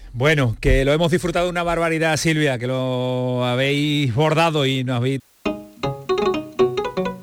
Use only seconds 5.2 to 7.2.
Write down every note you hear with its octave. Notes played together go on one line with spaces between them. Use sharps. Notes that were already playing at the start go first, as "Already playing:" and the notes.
G#3 D#4
C#3 G#4
F#4
G#4
G#3 F#4
D#4
B2 F#4
G#4
B4
F#3
B4